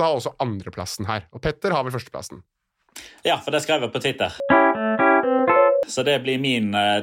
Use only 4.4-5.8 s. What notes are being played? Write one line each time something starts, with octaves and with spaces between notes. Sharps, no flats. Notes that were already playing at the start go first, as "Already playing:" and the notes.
Already playing: C#5
C#4 E4 G4
A3
C#4 E4 G4
C4 B4
C5
F4 A4
C#5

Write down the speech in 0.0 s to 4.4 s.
og da også andreplassen her. Og Petter har vel førsteplassen. Ja, for det skrev jeg på Twitter,